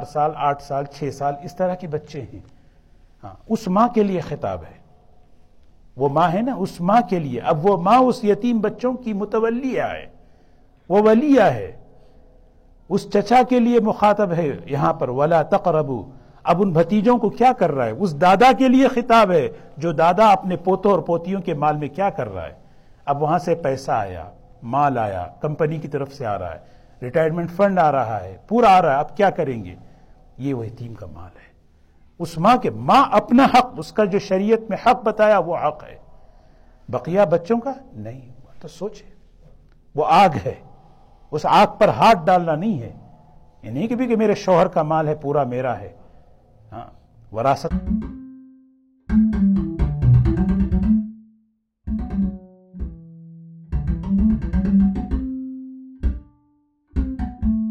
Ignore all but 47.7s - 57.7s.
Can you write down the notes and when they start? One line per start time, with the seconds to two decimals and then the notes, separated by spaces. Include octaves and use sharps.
47.71 F#3
47.86 A3
48.02 C4
49.09 A3
49.33 G3
49.56 E3
49.79 D3
50.02 B2
50.14 D3
50.25 E3
50.37 F#3
50.49 G3
50.60 E3
50.72 F#3
50.83 A3
51.87 A3
51.99 B3
52.10 G3
52.22 F#3
52.79 E3
53.72 D3
53.87 E3
54.03 G3
54.18 A3
54.30 D3
54.42 E3
54.53 F#3
54.65 G3
54.80 B3
54.95 B3
55.11 C4
56.03 D4
56.96 C4
57.19 B3
57.42 A3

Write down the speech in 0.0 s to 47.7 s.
سال، آٹھ سال، چھ سال، اس طرح کے بچے ہیں۔ ہاں اس ماں کے لیے خطاب ہے۔ وہ ماں ہے نا، اس ماں کے لیے۔ اب وہ ماں اس یتیم بچوں کی متولیہ ہے۔ وہ ولیہ ہے۔ اس چچا کے لیے مخاطب ہے یہاں پر، ولا تقربو اب ان بھتیجوں کو کیا کر رہا ہے؟ اس دادا کے لیے خطاب ہے، جو دادا اپنے پوتوں اور پوتیوں کے مال میں کیا کر رہا ہے؟ اب وہاں سے پیسہ آیا، مال آیا، کمپنی کی طرف سے آ رہا ہے ریٹائرمنٹ فنڈ آ رہا ہے، پورا آ رہا ہے، اب کیا کریں گے؟ یہ وہ یتیم کا مال ہے۔ اس ماں کے، ماں اپنا حق، اس کا جو شریعت میں حق بتایا، وہ حق ہے۔ بقیہ بچوں کا نہیں تو سوچے۔ وہ آگ ہے، اس آگ پر ہاتھ ڈالنا نہیں ہے۔ یہ نہیں کہ بھی کہ میرے شوہر کا مال ہے، پورا میرا ہے۔ ہاں وراثت